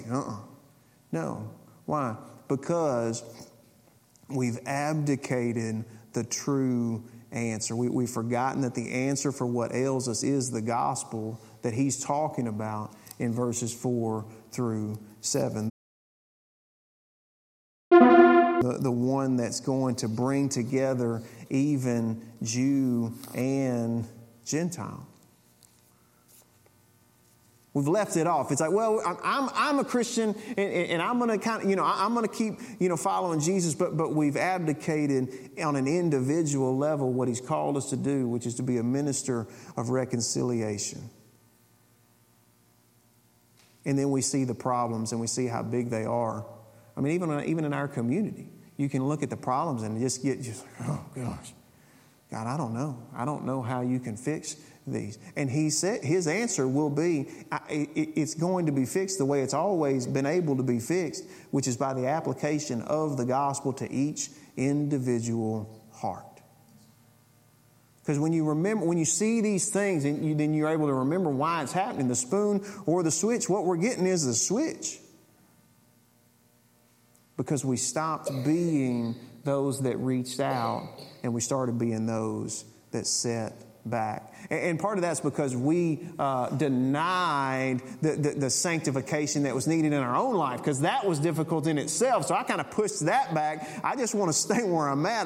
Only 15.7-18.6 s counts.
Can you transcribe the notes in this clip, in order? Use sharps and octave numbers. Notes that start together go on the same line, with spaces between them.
F4
B3
F4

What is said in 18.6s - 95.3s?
The, the one that's going to bring together even Jew and Gentile. We've left it off. It's like, well, I'm, I'm a Christian and, and I'm going to kind of, you know, I'm going to keep, you know, following Jesus, but, but we've abdicated on an individual level what he's called us to do, which is to be a minister of reconciliation. And then we see the problems and we see how big they are. I mean, even, even in our community, you can look at the problems and just get just like, oh gosh, God, I don't know. I don't know how you can fix these. And he said his answer will be it's going to be fixed the way it's always been able to be fixed, which is by the application of the gospel to each individual heart. Because when you remember, when you see these things, and you, then you're able to remember why it's happening. The spoon or the switch, what we're getting is the switch. Because we stopped being those that reached out and we started being those that set back. And part of that's because we uh, denied the, the, the, sanctification that was needed in our own life, because that was difficult in itself. So I kind of pushed that back. I just want to stay where I'm at.